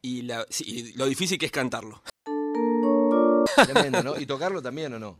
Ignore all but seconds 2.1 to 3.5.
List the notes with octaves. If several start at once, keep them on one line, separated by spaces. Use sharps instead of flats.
D4 A4 A5
A#3 A#4 A#5
D4 C#5 C#6
F4 D5 D6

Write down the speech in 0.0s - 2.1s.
y la- sí, y lo difícil que es cantarlo.